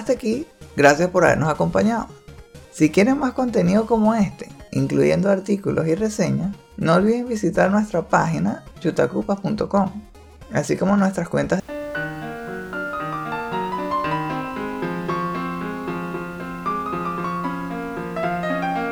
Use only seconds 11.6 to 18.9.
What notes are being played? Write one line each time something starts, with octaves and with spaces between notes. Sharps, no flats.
D4
D#3 F#6
A#3
F#3
D4 F6
D#6
D#3
D6
A#3
A5
F#3 A#5
B5
D4
C6
D#3
B5
C4
G#3
F3
F3 C#6
C4
G#3
F3
F3
C4
G#3 D6
D#6
F3
D6
F3
C#6
C#4 B5
A#3
F3
E5
F3 F5
D#5
C#4
G5
A#3